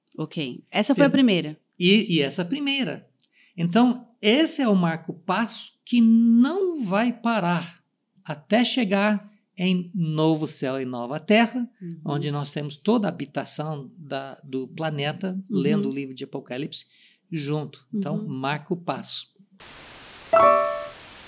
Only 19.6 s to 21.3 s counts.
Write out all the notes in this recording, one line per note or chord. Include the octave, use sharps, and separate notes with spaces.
D5 E5 C#6 E6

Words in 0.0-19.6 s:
Ok. Essa foi a primeira. E, e essa primeira. Então, esse é o marco passo que não vai parar até chegar em novo céu e nova terra, Uhum. onde nós temos toda a habitação da, do planeta, Uhum. lendo o livro de Apocalipse, junto. Então, Uhum. marca o passo.